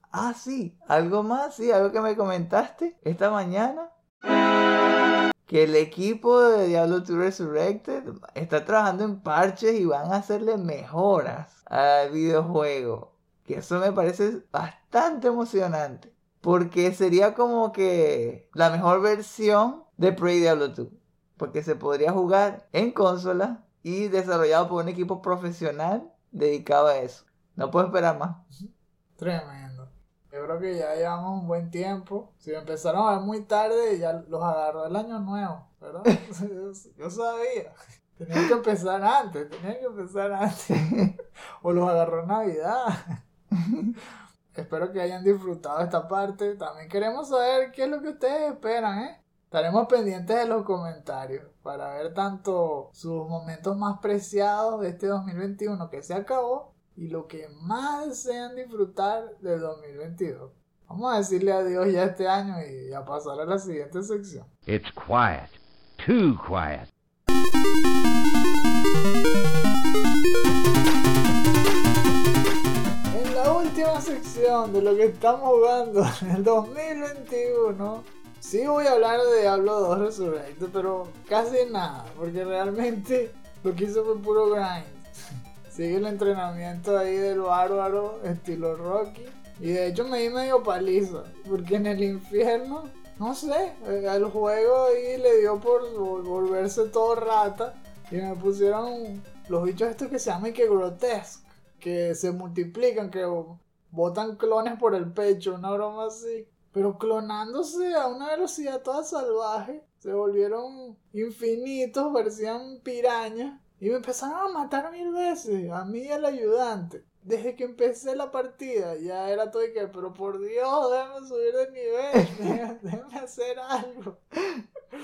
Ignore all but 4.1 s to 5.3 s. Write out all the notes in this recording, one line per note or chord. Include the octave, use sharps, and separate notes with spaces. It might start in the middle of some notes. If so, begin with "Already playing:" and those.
G#3 C4 E4 F#5